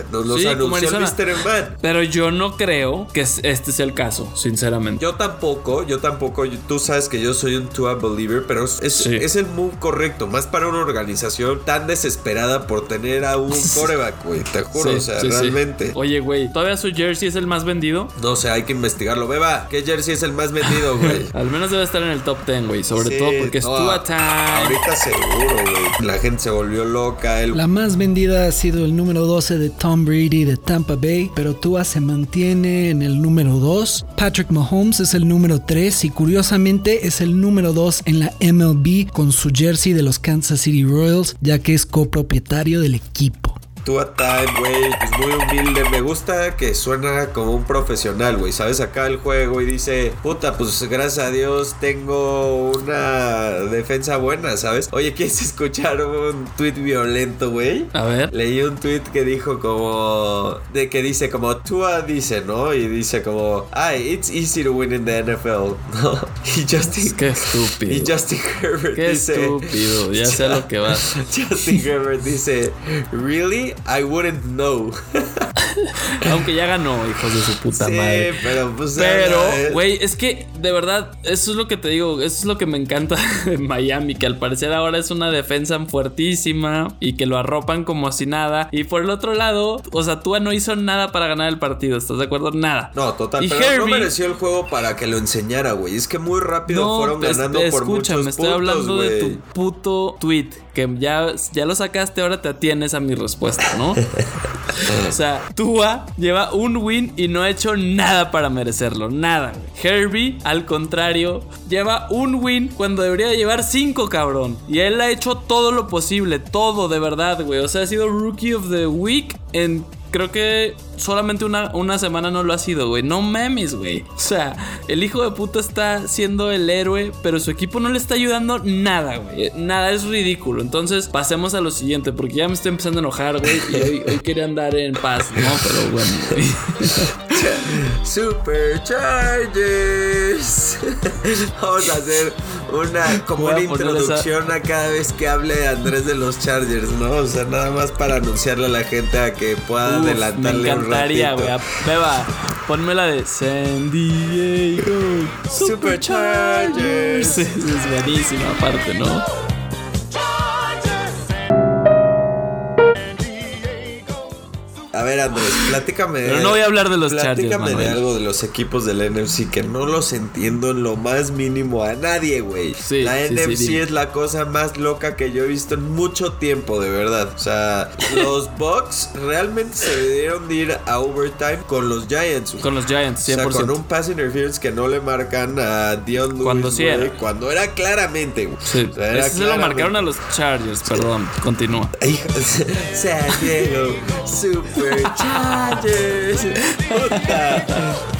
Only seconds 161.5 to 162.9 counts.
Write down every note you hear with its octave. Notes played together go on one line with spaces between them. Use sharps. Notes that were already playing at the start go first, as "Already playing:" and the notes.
Already playing: C#2 B2 G3 E5
D#5
A#4